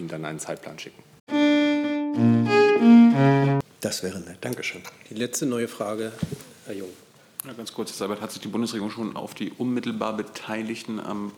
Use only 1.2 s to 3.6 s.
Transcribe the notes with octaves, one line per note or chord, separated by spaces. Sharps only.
D4
A#2
G#4
A#3
C#3